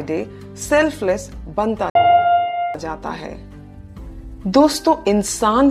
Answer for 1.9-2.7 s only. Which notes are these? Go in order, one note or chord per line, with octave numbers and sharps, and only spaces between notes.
F5